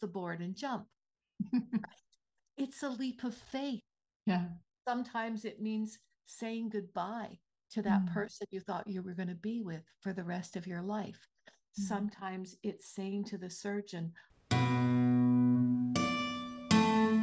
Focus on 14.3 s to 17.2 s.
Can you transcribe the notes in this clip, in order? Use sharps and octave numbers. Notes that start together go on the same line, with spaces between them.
B2
D5
A3